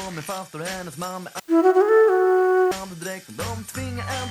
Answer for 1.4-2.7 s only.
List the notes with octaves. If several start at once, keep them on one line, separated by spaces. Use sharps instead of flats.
E4
F#4
F#4
G#4
A4
F#4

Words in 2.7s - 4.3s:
andedräkten De tvingade en